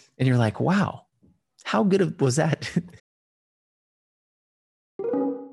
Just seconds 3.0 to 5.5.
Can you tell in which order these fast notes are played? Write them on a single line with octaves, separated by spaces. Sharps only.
G4 A#4 B4 C#4